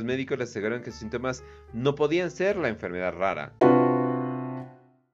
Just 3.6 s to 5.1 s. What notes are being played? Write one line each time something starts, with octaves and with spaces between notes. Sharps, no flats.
C3 D4 F4 F#4 B4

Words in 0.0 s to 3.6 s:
médicos le aseguraron que sus síntomas no podían ser la enfermedad rara,